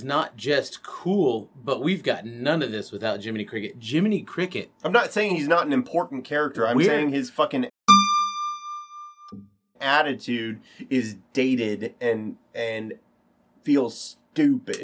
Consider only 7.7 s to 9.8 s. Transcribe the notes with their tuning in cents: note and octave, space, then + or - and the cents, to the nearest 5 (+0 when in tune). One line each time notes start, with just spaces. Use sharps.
D6 +25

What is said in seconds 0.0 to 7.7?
not just cool, but we've got none of this without Jiminy Cricket. Jiminy Cricket, I'm not saying he's not an important character. I'm We're- saying his fucking